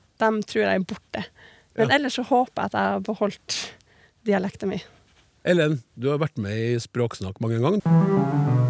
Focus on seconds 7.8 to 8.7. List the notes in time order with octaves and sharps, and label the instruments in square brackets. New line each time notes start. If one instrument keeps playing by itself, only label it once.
[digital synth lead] E3
G3
C#3
D3
B2